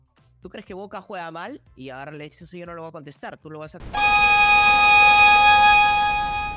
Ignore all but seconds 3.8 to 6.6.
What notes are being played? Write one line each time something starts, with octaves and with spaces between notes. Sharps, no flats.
G#5 D#6